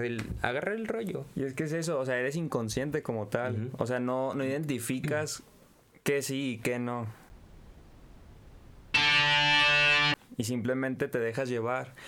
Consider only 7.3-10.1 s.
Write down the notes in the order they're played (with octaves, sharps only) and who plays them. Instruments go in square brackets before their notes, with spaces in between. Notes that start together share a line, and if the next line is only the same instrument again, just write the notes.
[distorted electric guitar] D4 A4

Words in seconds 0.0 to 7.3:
el, agarrar el rollo. Y es que es eso, o sea, eres inconsciente como tal. O sea, no, no identificas qué sí y qué no.